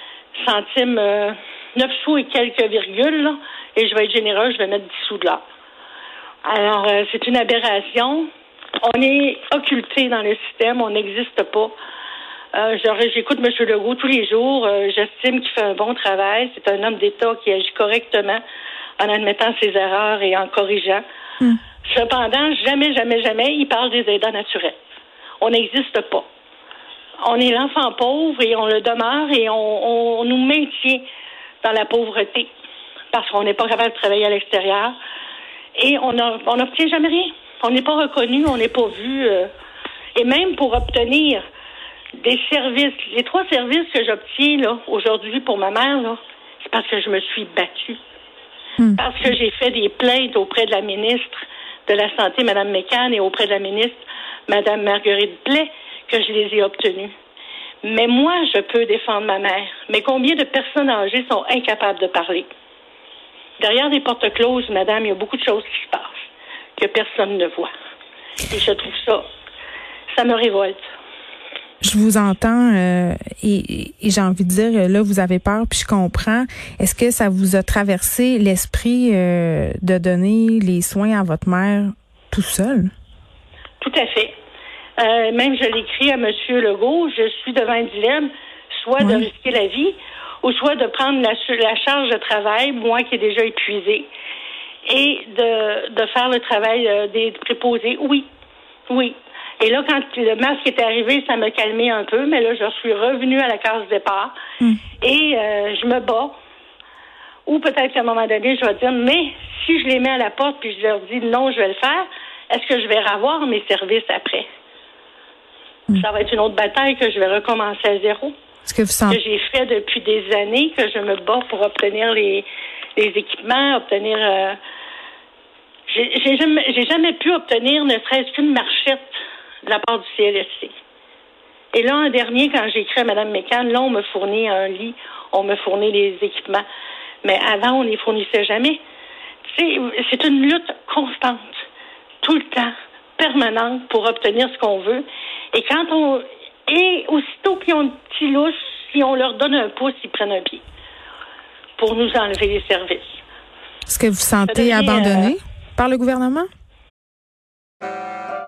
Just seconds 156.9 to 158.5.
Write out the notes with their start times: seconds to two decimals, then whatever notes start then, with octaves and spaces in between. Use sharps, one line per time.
157.82 A2 F3 G3 F#5
158.28 D5 F5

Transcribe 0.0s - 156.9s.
centimes, 9 euh, sous et quelques virgules, et je vais être généreux, je vais mettre 10 sous de là. Alors, euh, c'est une aberration. On est occulté dans le système, on n'existe pas. Euh, J'écoute M. Legault tous les jours. Euh, j'estime qu'il fait un bon travail. C'est un homme d'État qui agit correctement en admettant ses erreurs et en corrigeant. Hmm. Cependant, jamais, jamais, jamais, il parle des aidants naturels. On n'existe pas. On est l'enfant pauvre et on le demeure et on, on nous maintient dans la pauvreté parce qu'on n'est pas capable de travailler à l'extérieur et on n'obtient jamais rien. On n'est pas reconnu, on n'est pas vu. Euh, et même pour obtenir des services, les trois services que j'obtiens là aujourd'hui pour ma mère, là, c'est parce que je me suis battue. Hmm. Parce que j'ai fait des plaintes auprès de la ministre de la Santé, Mme McCann, et auprès de la ministre, Mme Marguerite Blais, que je les ai obtenues. Mais moi, je peux défendre ma mère. Mais combien de personnes âgées sont incapables de parler? Derrière des portes closes, madame, il y a beaucoup de choses qui se passent que personne ne voit. Et je trouve ça, ça me révolte. Je vous entends euh, et, j'ai envie de dire, là, vous avez peur, puis je comprends. Est-ce que ça vous a traversé l'esprit euh, de donner les soins à votre mère tout seul? Tout à fait. Euh, même je l'écris à M. Legault, je suis devant un dilemme, soit de risquer la vie ou soit de prendre la, la charge de travail, moi qui est déjà épuisée, et de, de faire le travail des préposés. Oui, oui. Et là, quand le masque est arrivé, ça m'a calmé un peu, mais là, je suis revenue à la case départ hmm. et euh, je me bats. Ou peut-être qu'à un moment donné, je vais dire, mais si je les mets à la porte puis je leur dis non, je vais le faire, est-ce que je vais revoir mes services après? Hmm. Ça va être une autre bataille que je vais recommencer à zéro. Ce que vous sentez? Que j'ai fait depuis des années, que je me bats pour obtenir les, les équipements, obtenir. Euh, j'ai jamais, pu obtenir ne serait-ce qu'une marchette de la part du CLSC. Et là, un dernier, quand j'ai écrit à Mme Mécan, là, on me fournit un lit, on me fournit les équipements. Mais avant, on ne les fournissait jamais. C'est une lutte constante, tout le temps, permanente, pour obtenir ce qu'on veut. Et quand on. Et aussitôt qu'ils ont un petit lousse, si on leur donne un pouce, ils prennent un pied pour nous enlever les services. Est-ce que vous sentez abandonné euh, par le gouvernement?